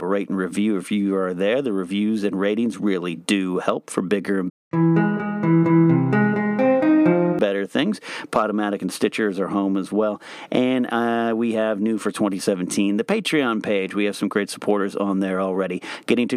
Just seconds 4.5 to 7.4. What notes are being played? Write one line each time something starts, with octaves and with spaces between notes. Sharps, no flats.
E3
G#3
G#3
E3
E3
C3
G#3
G#3
C4
D#4
F3